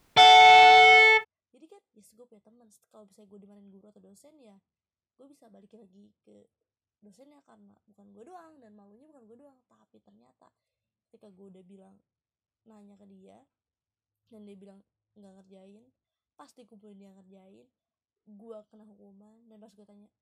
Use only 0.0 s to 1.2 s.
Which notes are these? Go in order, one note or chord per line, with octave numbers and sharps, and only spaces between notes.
A4 F#5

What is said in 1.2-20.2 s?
Jadi kan yes gue punya temen. Kalau bisa gue dimarahin guru atau dosen ya gue bisa balik lagi ke dosennya karena bukan gue doang dan malunya bukan gue doang. Tapi ternyata ketika gue udah bilang nanya ke dia dan dia bilang nggak ngerjain pas dikumpulin dia ngerjain gue kena hukuman dan pas gue tanya